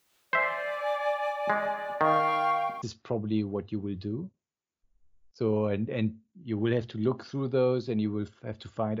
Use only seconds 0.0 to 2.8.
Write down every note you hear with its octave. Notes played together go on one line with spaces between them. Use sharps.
C5 D5 E5 G#5
G#3
D#3 F5 G5 C#6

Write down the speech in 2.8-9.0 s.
is probably what you will do. So and and you will have to look through those, and you will have to find